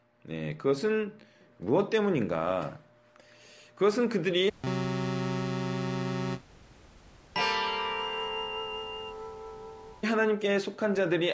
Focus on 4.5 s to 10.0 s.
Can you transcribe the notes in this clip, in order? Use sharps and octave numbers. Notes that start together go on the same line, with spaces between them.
C3 F#3
G3 A#3 C4 A4 A5 B5 B6 F7